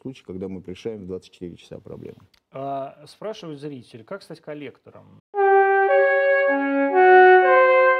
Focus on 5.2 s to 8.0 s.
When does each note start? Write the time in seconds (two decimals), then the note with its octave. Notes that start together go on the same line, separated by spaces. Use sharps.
5.36 G4
5.89 C#5
6.50 C#4
6.92 F#4
7.44 C5